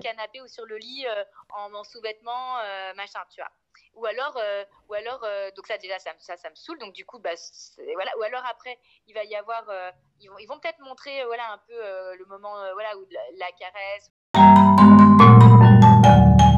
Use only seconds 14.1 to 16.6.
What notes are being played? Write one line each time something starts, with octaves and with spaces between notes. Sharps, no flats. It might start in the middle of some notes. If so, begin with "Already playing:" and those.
G2 E3 G3 A#3 A#5
B5
G2 D#3 G#3 B3 C6
C6
A#2 F#3 A3 C6
B5
F#2 D#3 G3
A5
D#2 D3 F#3 G#5
G#5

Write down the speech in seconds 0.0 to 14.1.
canapé ou sur le lit euh, en, sous-vêtements, machin, tu vois. Ou alors, ou alors donc ça, déjà, ça, ça, ça me saoule, donc du coup, bah, voilà. Ou alors, après, il va y avoir, ils vont, ils vont peut-être montrer, voilà, un peu le moment, voilà, où la, caresse,